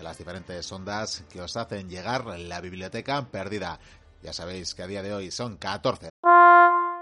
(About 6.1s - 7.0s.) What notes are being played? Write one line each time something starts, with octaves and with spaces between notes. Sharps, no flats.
F4